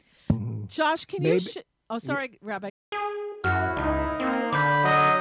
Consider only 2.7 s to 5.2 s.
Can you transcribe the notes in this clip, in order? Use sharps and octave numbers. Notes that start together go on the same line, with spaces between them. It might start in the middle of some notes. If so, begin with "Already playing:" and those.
G#4
F#2 E4 F#4 F6
C#2 D#4
A#3 C4
D3 B5 D6 G6
F#3 D#5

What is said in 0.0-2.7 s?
Josh, can Maybe- you? Sh- oh, sorry, Rabbi.